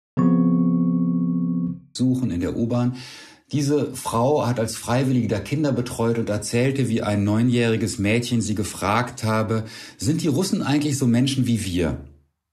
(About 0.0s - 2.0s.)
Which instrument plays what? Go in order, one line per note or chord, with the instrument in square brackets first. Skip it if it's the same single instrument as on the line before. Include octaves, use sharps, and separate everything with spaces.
[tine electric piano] C#3 F3 B3 C4 C#6